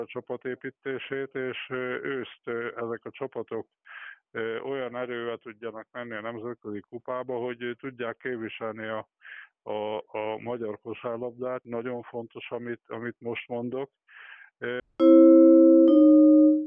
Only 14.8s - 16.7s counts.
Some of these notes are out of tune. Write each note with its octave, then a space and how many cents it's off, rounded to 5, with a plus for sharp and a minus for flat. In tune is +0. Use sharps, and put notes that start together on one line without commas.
C4 +0 E4 +0 C5 +35
D#4 -25 C#5 -10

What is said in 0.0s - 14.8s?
csapatépítését, és őszt ezek a csapatok olyan erővel tudjanak menni a nemzetközi kupába, hogy tudják képviselni a, a, a magyar kosárlabdát. Nagyon fontos, amit, amit most mondok.